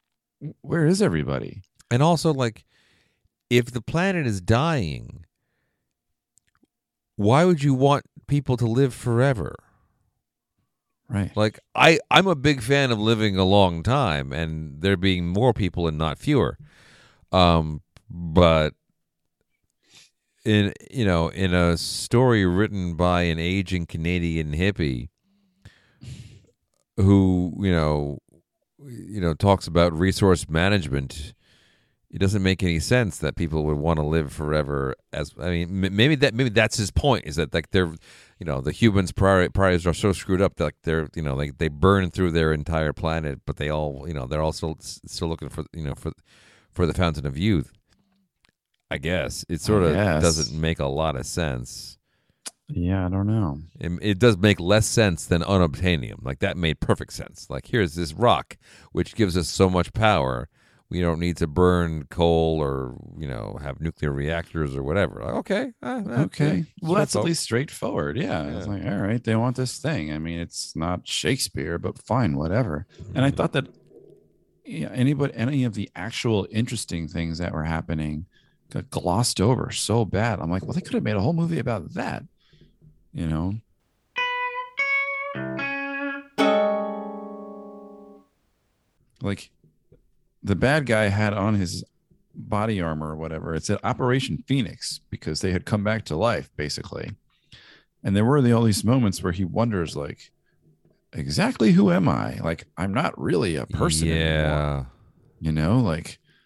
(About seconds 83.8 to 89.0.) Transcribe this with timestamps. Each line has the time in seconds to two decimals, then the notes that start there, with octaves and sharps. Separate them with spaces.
84.18 B4
84.79 C#5
85.35 C2
85.59 C#4
86.38 G3 G#3 C#4 A4 C#5 D#5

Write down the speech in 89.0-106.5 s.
like the bad guy had on his body armor or whatever. It said Operation Phoenix because they had come back to life, basically. And there were the, all these moments where he wonders, like, exactly who am I? Like, I'm not really a person anymore. Yeah, You know, like